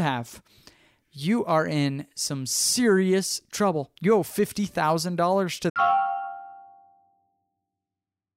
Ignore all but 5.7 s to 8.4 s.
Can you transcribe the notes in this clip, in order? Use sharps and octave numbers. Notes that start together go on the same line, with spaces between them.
F5 G5 C#6 E6 F6